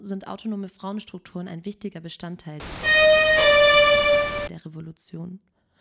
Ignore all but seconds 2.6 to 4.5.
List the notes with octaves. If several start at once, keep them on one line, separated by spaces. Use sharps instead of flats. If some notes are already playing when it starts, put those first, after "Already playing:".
D#5
D5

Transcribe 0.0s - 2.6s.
sind autonome Frauenstrukturen ein wichtiger Bestandteil